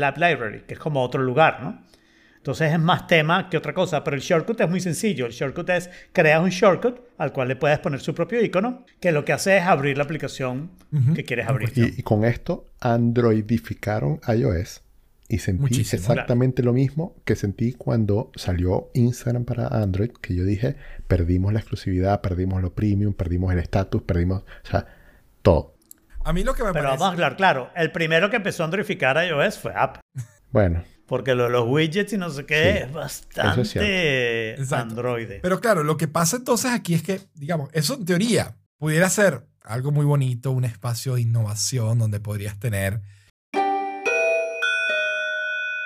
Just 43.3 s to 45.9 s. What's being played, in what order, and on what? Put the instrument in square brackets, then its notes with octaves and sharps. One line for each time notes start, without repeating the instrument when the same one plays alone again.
[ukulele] D4 G4 G5 [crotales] D7
[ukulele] A#4 B4 E5 [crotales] D#7
[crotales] F6 F#6
[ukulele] D#5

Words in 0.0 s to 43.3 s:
App Library, que es como otro lugar, ¿no? Entonces es más tema que otra cosa, pero el shortcut es muy sencillo. El shortcut es crear un shortcut al cual le puedes poner su propio icono, que lo que hace es abrir la aplicación que quieres abrir. Y, y con esto androidificaron iOS. Y sentí Muchísimo. exactamente lo mismo que sentí cuando salió Instagram para Android, que yo dije, perdimos la exclusividad, perdimos lo premium, perdimos el estatus, perdimos, o sea, todo. A mí lo que me Pero parece... vamos a hablar claro, el primero que empezó a androidificar iOS fue Apple. Bueno, Porque lo de los widgets y no sé qué Sí, es bastante cierto. Exacto. Android. Pero claro, lo que pasa entonces aquí es que, digamos, eso en teoría pudiera ser algo muy bonito, un espacio de innovación donde podrías tener